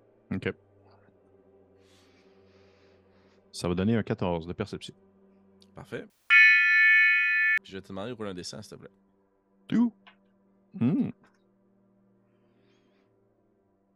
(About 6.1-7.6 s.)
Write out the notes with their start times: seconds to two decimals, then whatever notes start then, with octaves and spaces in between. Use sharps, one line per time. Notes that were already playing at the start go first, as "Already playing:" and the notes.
6.30 F6 A6 B6 C#7 D#7 F#7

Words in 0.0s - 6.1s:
OK. Ça va donner un 14 de perception. Parfait.